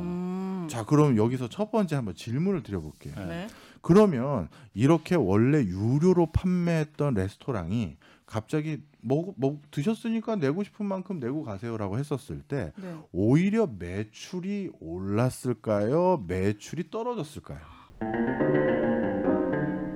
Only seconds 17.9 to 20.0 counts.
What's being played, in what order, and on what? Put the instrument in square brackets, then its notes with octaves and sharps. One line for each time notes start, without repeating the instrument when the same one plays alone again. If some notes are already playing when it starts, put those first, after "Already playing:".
[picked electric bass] A2
A#2
C3
[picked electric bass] D3 [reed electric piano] A3 D#4 F#4 C5
[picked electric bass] D3
A#2
A#2
G2
[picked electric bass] F#2 [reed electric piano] F#3 C4 D#4
[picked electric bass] D3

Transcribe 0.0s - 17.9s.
음. 자, 그럼 여기서 첫 번째 한번 질문을 드려볼게요. 네. 네. 그러면 이렇게 원래 유료로 판매했던 레스토랑이 갑자기 뭐, 뭐 드셨으니까 내고 싶은 만큼 내고 가세요라고 했었을 때 네. 오히려 매출이 올랐을까요? 매출이 떨어졌을까요?